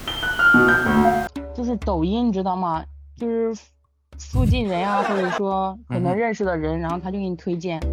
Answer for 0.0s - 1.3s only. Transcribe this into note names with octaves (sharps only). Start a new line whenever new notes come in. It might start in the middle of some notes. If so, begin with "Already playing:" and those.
G7
F#6
F6
B2
G6
D2
F5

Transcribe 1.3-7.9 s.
就是抖音，你知道吗？就是附近人啊，或者说可能认识的人，然后他就给你推荐。